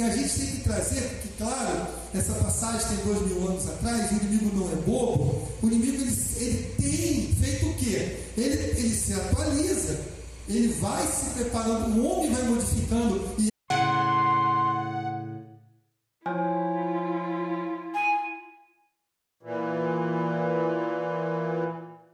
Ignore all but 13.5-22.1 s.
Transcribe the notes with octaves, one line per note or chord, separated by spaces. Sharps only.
A2 C#3 F#5 C6
F3 E4 F4 C#5 G#5
G#5
A#2 E3